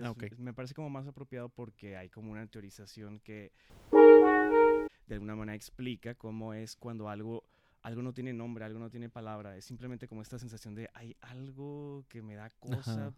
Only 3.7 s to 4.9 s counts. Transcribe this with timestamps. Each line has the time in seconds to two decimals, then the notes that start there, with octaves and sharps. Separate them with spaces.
3.93 D#4 G#4 A#4 C#5 G#5 B5
4.21 F#4
4.49 A#4